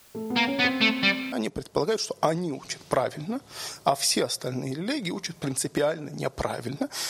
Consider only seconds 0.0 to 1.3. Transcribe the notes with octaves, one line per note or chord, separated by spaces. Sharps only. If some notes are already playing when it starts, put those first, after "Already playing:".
A3
B3
A#3
C#4
B3
C4
A3
G3